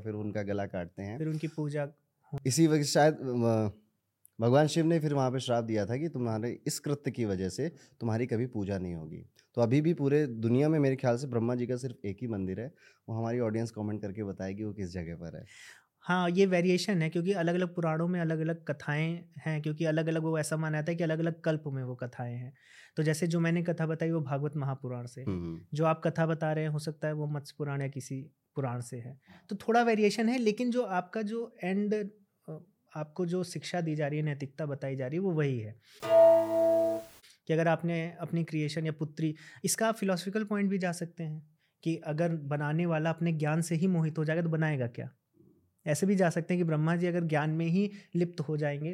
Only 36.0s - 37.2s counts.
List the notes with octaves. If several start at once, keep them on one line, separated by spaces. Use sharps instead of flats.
A2 E4 A#4